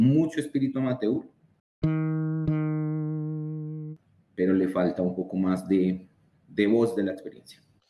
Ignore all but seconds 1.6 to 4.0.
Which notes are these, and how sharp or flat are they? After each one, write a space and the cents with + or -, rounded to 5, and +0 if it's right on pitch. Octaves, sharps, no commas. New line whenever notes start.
D#3 +20
D#3 -15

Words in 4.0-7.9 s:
pero le falta un poco más de, de voz de la experiencia.